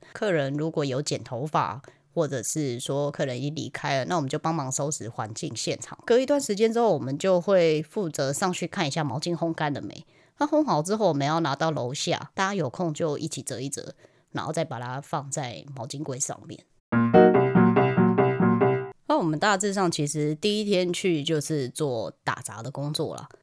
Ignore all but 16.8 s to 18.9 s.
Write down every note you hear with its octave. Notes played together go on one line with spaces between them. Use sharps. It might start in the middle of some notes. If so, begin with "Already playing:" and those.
A#2
F#3 A#3 D#4 F#4
C2
A#2 F#3
C2
A#2 F#3
C2
A#2 F#3
C2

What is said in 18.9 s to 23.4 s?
那我们大致上其实第一天去就是做打杂的工作了。